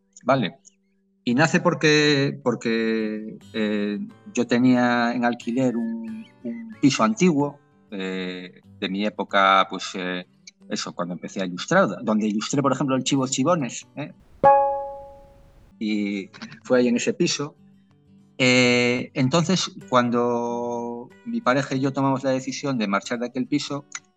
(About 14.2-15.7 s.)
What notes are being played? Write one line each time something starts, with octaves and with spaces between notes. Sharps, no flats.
C#5 G#5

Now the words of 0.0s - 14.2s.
¿vale? Y nace porque, porque eh, yo tenía en alquiler un piso antiguo eh, de mi época, pues eh, eso, cuando empecé a ilustrar, donde ilustré, por ejemplo, el Chivo Chivones, ¿eh?